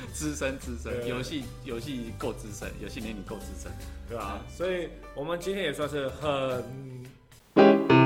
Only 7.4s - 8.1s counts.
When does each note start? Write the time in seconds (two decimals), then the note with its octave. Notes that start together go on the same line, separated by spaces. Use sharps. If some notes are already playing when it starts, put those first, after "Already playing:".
7.56 E3 G#3 C#4 E4 G4
7.90 C3 E3